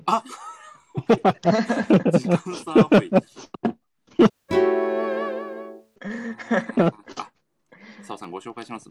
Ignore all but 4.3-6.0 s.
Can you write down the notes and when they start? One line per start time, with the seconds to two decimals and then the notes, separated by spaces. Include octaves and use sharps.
4.51 A3 E4 F#4 G4 C#5